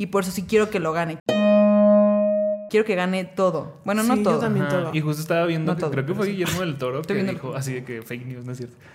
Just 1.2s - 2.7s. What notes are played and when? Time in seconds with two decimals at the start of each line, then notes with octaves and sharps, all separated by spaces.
1.29 G#3 D#5